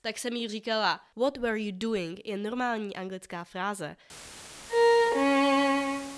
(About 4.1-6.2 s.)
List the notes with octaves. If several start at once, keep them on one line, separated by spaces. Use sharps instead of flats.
A#4
C#4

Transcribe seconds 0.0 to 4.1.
Tak jsem jí říkala, what were you doing je normální anglická fráze,